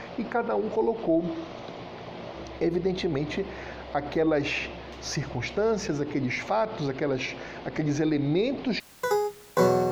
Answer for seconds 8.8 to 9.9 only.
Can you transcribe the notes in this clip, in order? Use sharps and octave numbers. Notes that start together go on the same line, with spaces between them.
B4
G#4
E2 B2 F#3 B4